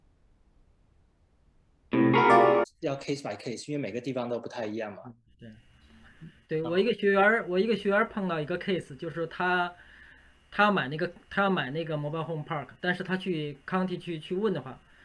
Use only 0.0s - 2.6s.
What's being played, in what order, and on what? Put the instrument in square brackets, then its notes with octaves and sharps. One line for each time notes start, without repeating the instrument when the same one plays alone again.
[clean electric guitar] A2 [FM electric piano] C3
[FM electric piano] F#4 B5 C#6 [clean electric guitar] G#4 A#4
[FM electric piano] F4 G4 D5